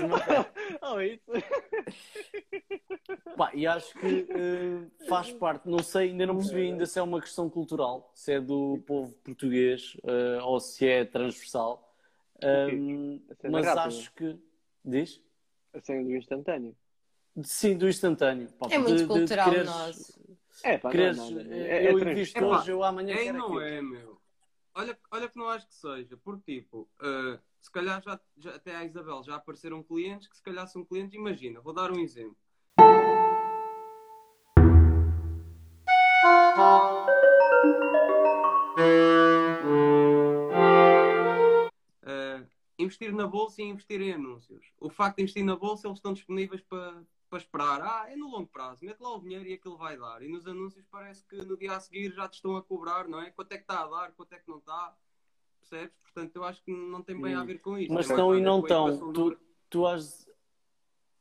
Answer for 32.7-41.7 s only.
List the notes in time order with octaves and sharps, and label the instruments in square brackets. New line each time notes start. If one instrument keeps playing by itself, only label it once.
[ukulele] A4
[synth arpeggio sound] E2
[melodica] F#5
F4
G3
[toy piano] C#5
C#5
A#5
B4
D4
B5
D#5
G4
A#5
C#6
[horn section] E3
[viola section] D3
F3 G4 A4 F5
A#4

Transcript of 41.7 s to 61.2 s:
Eh, investir na bolsa e investir em anúncios. O facto de investir na bolsa, eles estão disponíveis para, para esperar. Ah, é no longo prazo, mete lá o dinheiro e aquilo vai dar. E nos anúncios parece que no dia a seguir já te estão a cobrar, não é? Quanto é que está a dar, quanto é que não está. Percebes? Portanto, eu acho que não tem bem a ver com isso. Mas estão e não estão. Tu, tu has,